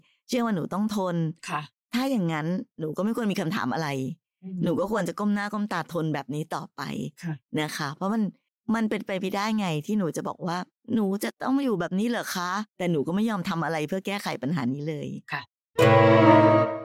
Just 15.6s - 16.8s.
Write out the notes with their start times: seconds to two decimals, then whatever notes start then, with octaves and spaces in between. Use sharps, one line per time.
15.79 A2 C3 E4 A#4 B4 C#5
16.23 D#4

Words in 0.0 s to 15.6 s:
เชื่อว่าหนูต้องทนค่ะถ้าอย่างนั้นหนูก็ไม่ควรมีคำถามอะไรหนูก็ควรจะก้มหน้าก้มตาทนแบบนี้ต่อไปค่ะนะคะ เพราะมันมันเป็นไปไม่ได้ไงที่หนูจะบอกว่าหนูจะต้องมาอยู่แบบนี้เหรอคะ แต่หนูก็ไม่ยอมทำอะไรเพื่อแก้ไขปัญหานี้เลยค่ะ